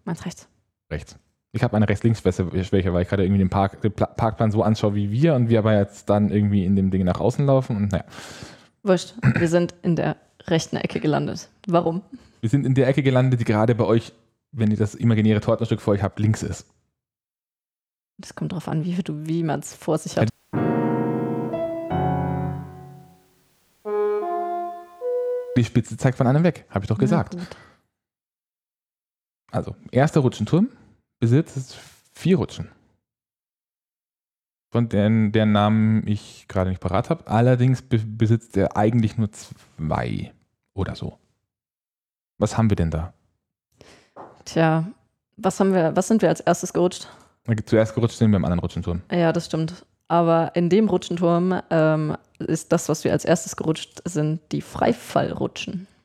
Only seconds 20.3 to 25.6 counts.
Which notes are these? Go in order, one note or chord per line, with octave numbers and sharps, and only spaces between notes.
A2 C3 D#3 E3 F#3 A#3
E4 E5
F2 C#3 F#3 F#5
G#3
F4
B4